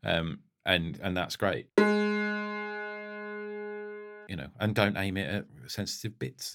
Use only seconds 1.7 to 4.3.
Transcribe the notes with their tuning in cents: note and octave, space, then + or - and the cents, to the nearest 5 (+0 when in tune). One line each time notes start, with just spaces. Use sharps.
G#3 +5